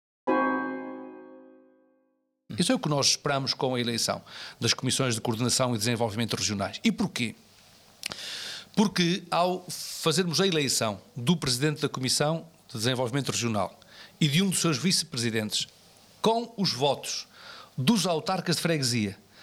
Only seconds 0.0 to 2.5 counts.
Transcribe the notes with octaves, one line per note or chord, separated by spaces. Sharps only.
C4 D#4 F#4 C5 G#5 B5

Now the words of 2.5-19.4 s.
Isso é o que nós esperamos com a eleição das comissões de coordenação e desenvolvimento regionais. E porquê? Porque ao fazermos a eleição do presidente da Comissão de Desenvolvimento Regional e de um dos seus vice-presidentes com os votos dos autarcas de freguesia,